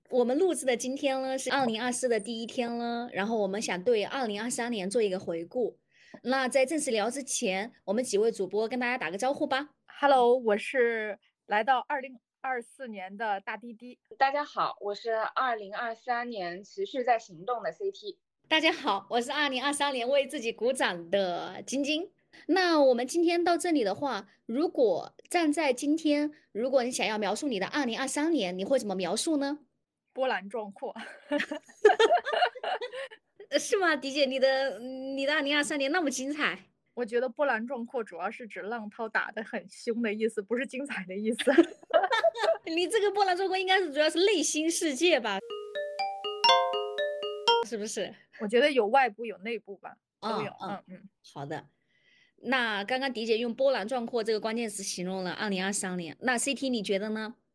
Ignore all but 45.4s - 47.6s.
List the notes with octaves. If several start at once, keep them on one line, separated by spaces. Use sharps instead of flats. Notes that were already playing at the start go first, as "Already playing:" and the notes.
Already playing: A#4
G#4
D5
G5
G#4
A#5
C5 F5 C6
G#4
D5
G#4
A#4 A#5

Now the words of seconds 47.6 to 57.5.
是不是？我觉得有外部有内部吧，都有。嗯嗯，好的。那刚刚迪姐用波澜壮阔这个关键词形容了二零二三年，那 CT 你觉得呢？